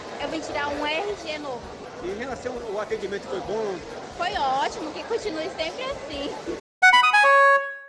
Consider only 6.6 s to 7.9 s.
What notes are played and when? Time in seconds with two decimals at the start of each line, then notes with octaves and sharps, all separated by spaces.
6.83 F#5
6.93 B5
7.03 D#6
7.13 G#5
7.24 C#5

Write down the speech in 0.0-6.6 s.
Eu vim tirar um RG novo. E em relação ao atendimento foi bom? Foi ótimo, que continue sempre assim.